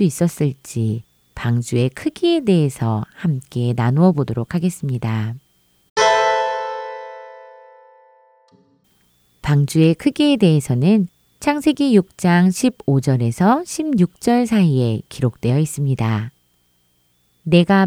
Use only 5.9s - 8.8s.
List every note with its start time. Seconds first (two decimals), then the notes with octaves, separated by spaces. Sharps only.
5.97 A4 B4 C5 E5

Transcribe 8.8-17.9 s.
방주의 크기에 대해서는 창세기 6장 15절에서 16절 사이에 기록되어 있습니다. 내가